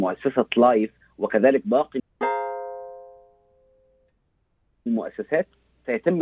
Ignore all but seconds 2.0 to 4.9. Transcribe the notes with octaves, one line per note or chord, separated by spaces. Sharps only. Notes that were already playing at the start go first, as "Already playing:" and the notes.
G#4 C5 F5 A#5